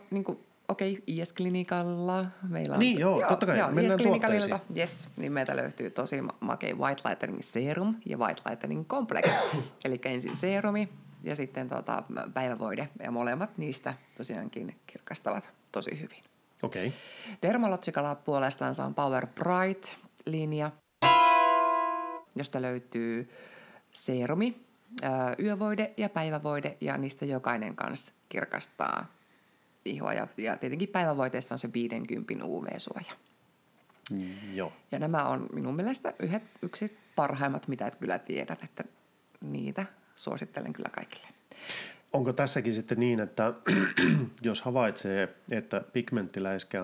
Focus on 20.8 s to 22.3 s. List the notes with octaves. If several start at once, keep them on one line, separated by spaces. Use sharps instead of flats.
E4 F4 B4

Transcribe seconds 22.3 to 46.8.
josta löytyy serumi, yövoide ja päivävoide ja niistä jokainen kanssa kirkastaa ihoa. Ja, ja tietenkin päivävoiteessa on se 50 UV-suoja. Mm, joo. Ja nämä on minun mielestä yhdet, yksi parhaimmat, mitä et kyllä tiedän, että niitä suosittelen kyllä kaikille. Onko tässäkin sitten niin, että jos havaitsee, että pigmenttiläiskä